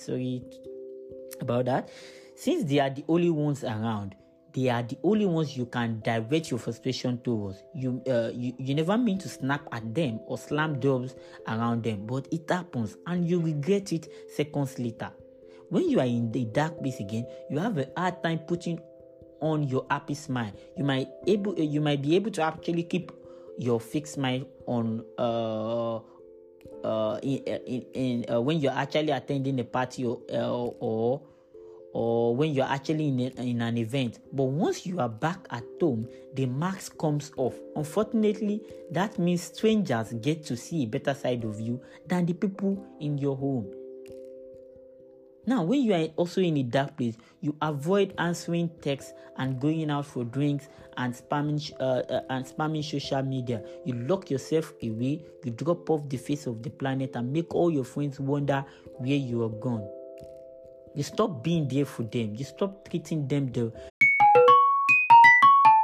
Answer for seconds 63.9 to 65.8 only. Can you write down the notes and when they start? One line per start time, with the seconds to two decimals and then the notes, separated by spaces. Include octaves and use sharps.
64.01 C#7
64.20 G#5
64.35 B4
64.48 C#6
64.89 D#7
65.10 A#5
65.24 B6
65.42 C#6
65.65 A5